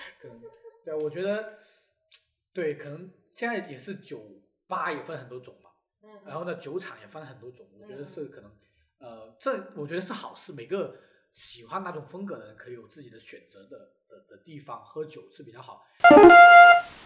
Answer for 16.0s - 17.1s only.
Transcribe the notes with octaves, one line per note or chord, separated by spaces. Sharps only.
F5
D4
G#4
F4
F5